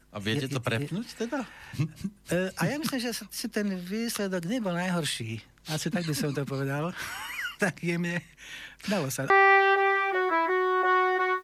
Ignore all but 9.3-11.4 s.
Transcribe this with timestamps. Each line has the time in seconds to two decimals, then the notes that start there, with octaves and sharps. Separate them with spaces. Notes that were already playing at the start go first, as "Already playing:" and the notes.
Already playing: G4
9.77 G4
10.12 F#4
10.30 E4
10.47 F#4
10.84 F#4
11.19 F#4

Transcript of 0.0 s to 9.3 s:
A viete Je- to prepnúť teda? E, A ja myslím, že si ten výsledok nebol najhorší. Asi tak by som to povedal. tak jemne. Dalo sa.